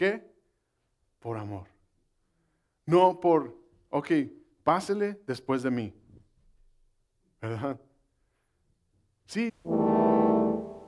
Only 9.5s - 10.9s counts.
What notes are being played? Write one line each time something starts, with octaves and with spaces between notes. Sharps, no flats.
E2 D#3 E3 G3 A3